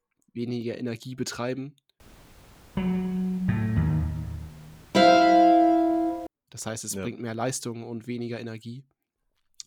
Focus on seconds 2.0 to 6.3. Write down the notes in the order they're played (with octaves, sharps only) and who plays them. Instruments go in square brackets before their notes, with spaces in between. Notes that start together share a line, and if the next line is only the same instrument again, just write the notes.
[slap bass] F#3
A2
D#2
[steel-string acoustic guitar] E4 C5 E5 F5